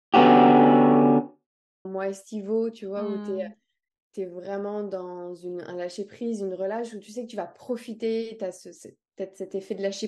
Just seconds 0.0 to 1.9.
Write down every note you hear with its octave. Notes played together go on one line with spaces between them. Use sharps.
D3 B3 C#4 F#4 G4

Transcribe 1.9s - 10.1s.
mois estivaux, tu vois, où t'es, Mhm. t'es vraiment dans une, un lâcher prise, une relâche où tu sais que tu vas profiter, t'as ce, cet effet de lâcher